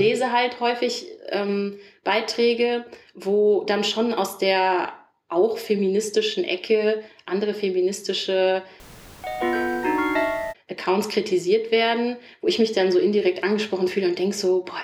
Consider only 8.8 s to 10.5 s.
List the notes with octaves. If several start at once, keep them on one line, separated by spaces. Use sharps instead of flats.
D#5 F#5
B3 F4 B4 F#5
A4 B4 G6
D4 D#4 F#4 A#5 A#6
C#6 F6 C7
D#5 E5 A5 A#6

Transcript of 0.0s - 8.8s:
lese halt häufig ähm, Beiträge, wo dann schon aus der auch feministischen Ecke andere feministische